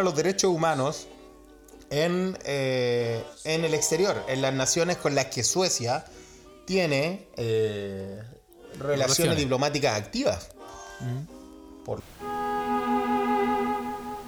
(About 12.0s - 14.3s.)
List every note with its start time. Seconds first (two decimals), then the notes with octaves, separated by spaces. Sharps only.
12.21 B3 G#4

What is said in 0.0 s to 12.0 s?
los derechos humanos en, eh, en el exterior, en las naciones con las que Suecia tiene relaciones, Relaciones. diplomáticas activas. Por